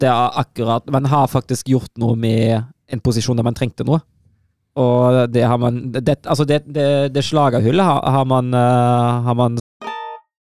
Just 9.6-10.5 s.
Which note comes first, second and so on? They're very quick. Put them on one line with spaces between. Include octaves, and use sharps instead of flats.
D#5 A#4 A5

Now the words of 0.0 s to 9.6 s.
det er akkurat Man har faktisk gjort noe med en posisjon der man trengte noe. Og det har man Det, altså det, det, det slagerhullet har, har man, uh, man